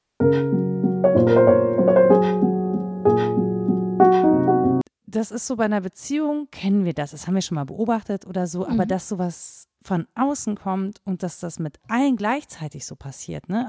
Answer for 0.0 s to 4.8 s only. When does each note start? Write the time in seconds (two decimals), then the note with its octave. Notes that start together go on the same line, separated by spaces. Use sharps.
0.20 C#3 A#4
0.52 F#3
0.83 F#3
1.04 C#5
1.15 A#2 C5
1.27 A#4
1.36 C5
1.47 A#2 C#5
1.78 F#3 C5
1.88 C#5
1.96 C5
2.10 F#3 G#4
2.42 F#3
2.74 F#3
3.05 A#2 G#4
3.37 F#3
3.68 F#3
4.00 F#3 F#4
4.23 D#4
4.32 C3
4.47 F#4
4.64 C3